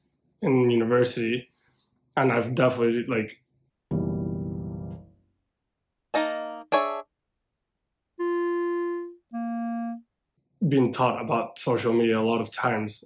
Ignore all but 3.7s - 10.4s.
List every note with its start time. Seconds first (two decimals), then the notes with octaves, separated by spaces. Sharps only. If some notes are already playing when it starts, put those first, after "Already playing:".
3.91 F#1 B1 E3 G3
6.14 A#3 D#4 D#5 A5
6.72 D4 G#4 C#5 E5
8.20 F4
9.33 A#3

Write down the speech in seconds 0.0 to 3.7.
in university and I've definitely like